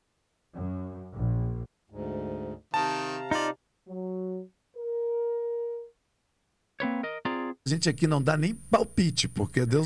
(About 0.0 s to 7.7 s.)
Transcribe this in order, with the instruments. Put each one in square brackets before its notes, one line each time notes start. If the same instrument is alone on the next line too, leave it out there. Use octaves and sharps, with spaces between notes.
[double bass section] F#2
A#1
[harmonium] D2 G#2
[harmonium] C3 F5 A#5 [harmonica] D#3 C4 [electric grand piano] A5
[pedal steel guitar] D#4 D5 [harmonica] F4
[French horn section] F#3
A#4
[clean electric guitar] A#3 C4 B4 C#5
A#4 D#5
C4 F4 G#4 D5 A#5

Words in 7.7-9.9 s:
gente aqui não dá nem palpite, porque Deus